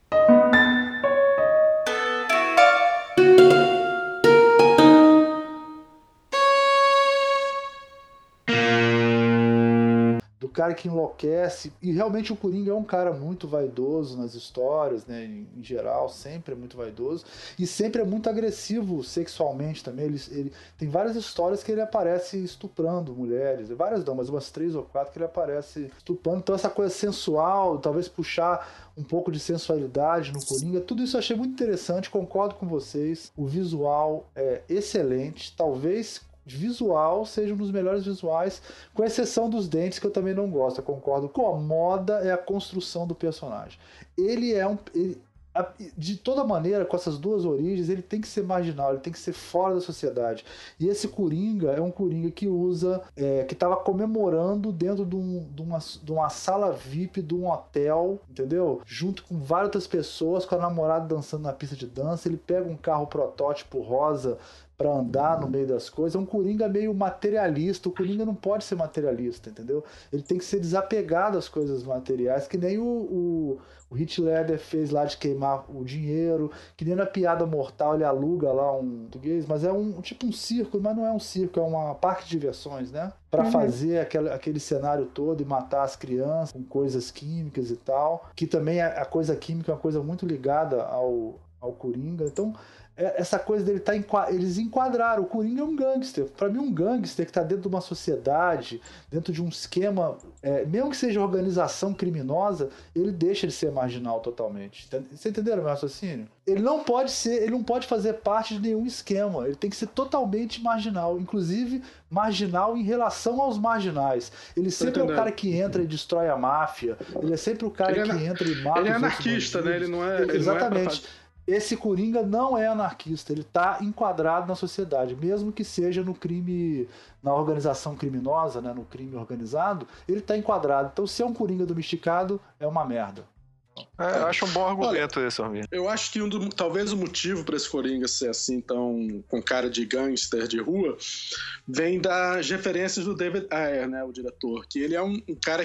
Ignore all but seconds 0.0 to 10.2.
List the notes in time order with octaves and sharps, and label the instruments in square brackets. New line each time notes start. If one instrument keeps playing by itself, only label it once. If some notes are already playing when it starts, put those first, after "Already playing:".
[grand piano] D#5
B3
A6
C#5
D#5
[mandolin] B3 A4
E4 F#4
D5 F5 C#6
[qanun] F#4
F5
F5
A#4
G#5
D#4
[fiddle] C#5
[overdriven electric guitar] A#2 A#3